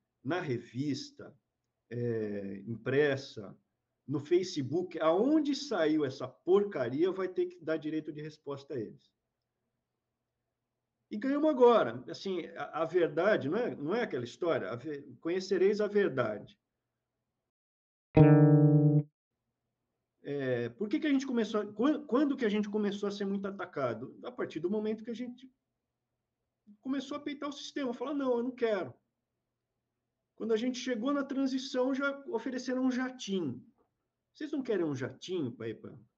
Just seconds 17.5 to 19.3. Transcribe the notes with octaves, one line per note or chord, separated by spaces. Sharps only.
D3 D#3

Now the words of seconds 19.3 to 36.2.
É, por que, que a gente começou, quando, quando que a gente começou a ser muito atacado? A partir do momento que a gente começou a peitar o sistema, falar, não, eu não quero. Quando a gente chegou na transição, já ofereceram um jatinho. Vocês não querem um jatinho para ir para